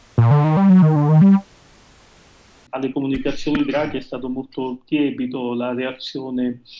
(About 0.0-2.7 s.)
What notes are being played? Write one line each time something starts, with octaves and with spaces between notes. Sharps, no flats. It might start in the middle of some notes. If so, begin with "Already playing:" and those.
A#2
D3
D#3
G3
F#3
D#3
D3
D#3
G3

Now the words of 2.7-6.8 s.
alle comunicazioni Draghi è stato molto tiepido la reazione